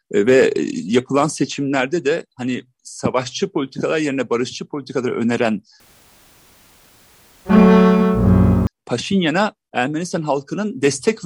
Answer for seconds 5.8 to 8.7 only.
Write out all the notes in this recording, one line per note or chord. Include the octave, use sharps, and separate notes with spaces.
F#3 A3
A#1 F#2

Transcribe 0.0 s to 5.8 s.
e, ve e, yapılan seçimlerde de hani savaşçı politikalar yerine barışçı politikaları öneren